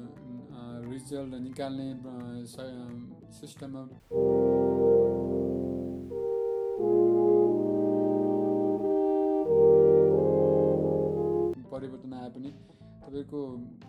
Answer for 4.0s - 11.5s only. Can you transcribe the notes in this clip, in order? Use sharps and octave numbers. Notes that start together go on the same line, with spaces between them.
F2 C3 G3 G4 A#4
G4 A#4
A#2 G#3 F4 G#4
D#4 G4
D#4 G4
F2 D#3 G3 G4 A#4
G#4 C5
G#4 C5
F4 G#4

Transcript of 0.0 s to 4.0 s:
रिजल्ट निकाल्ने सिस्टममा